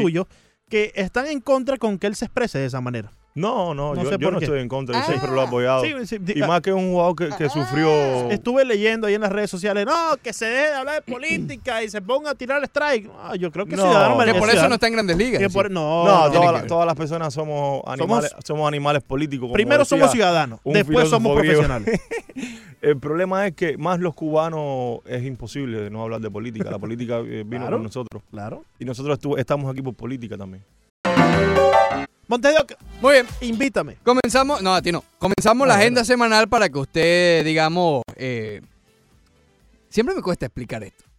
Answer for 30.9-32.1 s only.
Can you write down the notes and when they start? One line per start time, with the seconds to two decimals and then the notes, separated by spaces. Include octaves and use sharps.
31.05 B1 C5
31.17 E3 F3 B3 D4 F4
31.33 E2 G3
31.55 G4 C#5 G5
31.73 C#5 D5 E5 G5 A5
31.90 C#2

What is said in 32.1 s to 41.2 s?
Oca, Muy bien. invítame. Comenzamos, no, a ti no. Comenzamos la Ah, agenda semanal para que usted, digamos, eh, siempre me cuesta explicar esto.